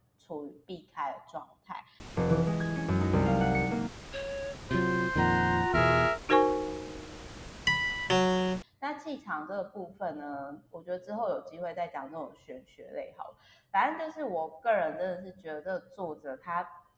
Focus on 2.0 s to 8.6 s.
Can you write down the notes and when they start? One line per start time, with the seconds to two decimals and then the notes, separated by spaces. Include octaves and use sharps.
2.17 F1
2.30 E3
2.47 G#3
2.60 G#6
2.76 C#4
2.88 F#2
3.00 D#4
3.13 C2
3.26 F5
3.41 F#5
3.55 C#7
3.71 A#3
4.13 C#5
4.71 C3 F#3 F4 C5
5.16 F2 A#2 D#3 F4 F#5 A#5
5.74 E2 B2 G#4 A#4 E5
6.29 D#4 F#4 A#4 C5 G#5 C#6
7.67 B5
8.10 F#3